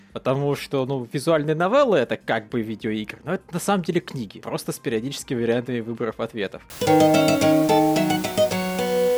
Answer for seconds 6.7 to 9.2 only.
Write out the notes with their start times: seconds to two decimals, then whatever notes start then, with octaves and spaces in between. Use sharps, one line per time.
6.81 B4
6.87 D#3 C#5
7.00 D#5
7.14 C#4 E5
7.28 E5
7.41 D#3 C#5
7.69 D#3 A4
7.96 F#3 E5
8.10 F#5
8.24 F#3 E5
8.37 D#5
8.51 F#3 C#5
8.79 B3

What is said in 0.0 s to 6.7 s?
Потому что, ну, визуальные новеллы это как бы видеоигры, но это на самом деле книги, просто с периодическими вариантами выборов ответов.